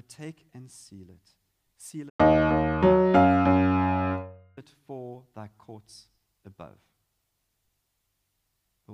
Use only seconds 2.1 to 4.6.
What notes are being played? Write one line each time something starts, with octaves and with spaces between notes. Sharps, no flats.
D#2 D#5
D#2
F#3
F#2 F5
F#2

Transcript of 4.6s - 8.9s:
it for thy courts above. But